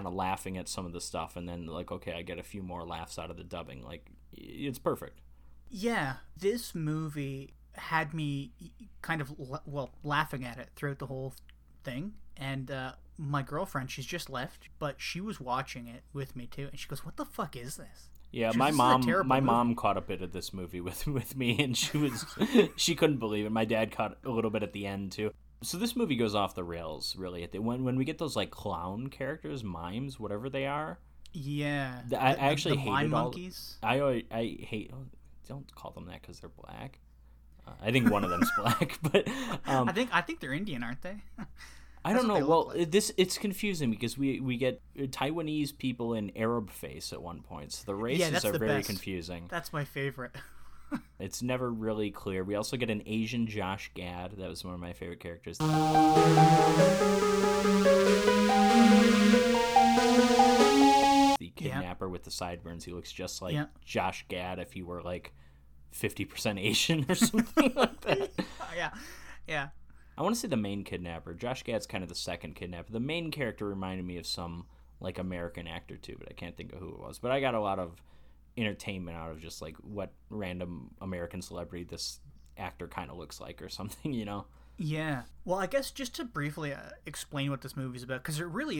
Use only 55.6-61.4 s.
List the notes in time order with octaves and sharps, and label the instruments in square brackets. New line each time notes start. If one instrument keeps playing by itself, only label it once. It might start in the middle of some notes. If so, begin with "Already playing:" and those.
Already playing: [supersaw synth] D#3
[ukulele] G5
G5
[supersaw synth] E3 [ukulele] G#4
[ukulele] G5
G#4
[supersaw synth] G3 [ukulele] C#5
[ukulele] G#4
G#4
G#4
G#4
C#5
[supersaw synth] G#3 [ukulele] B4
[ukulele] B4
G5
[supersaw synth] A#3 [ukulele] B4
[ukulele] B4
B4
B4
A#5
G5
[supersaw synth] B3 [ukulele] B4
[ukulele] B4
G5
[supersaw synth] C#4 [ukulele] G#4
[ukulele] G#5
G#5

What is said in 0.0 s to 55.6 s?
kind of laughing at some of the stuff, and then like, okay, I get a few more laughs out of the dubbing. Like, it's perfect. Yeah, this movie had me kind of well laughing at it throughout the whole thing, and uh, my girlfriend, she's just left, but she was watching it with me too, and she goes, "What the fuck is this?" Yeah, She my was, "This is a mom, my movie." mom caught a bit of this movie with with me, and she was she couldn't believe it. My dad caught a little bit at the end too. So this movie goes off the rails really. When when we get those like clown characters, mimes, whatever they are, Yeah, The- I- I actually the mime hated all- monkeys. I I hate. oh, Don't call them that because they're black. Uh, I think one of them's black, but um, I think I think they're Indian, aren't they? I don't know. Well, like. this it's confusing because we we get Taiwanese people in Arab face at one point. So the races that's are the very best. confusing. That's my favorite. It's never really clear. We also get an Asian Josh Gad. That was one of my favorite characters.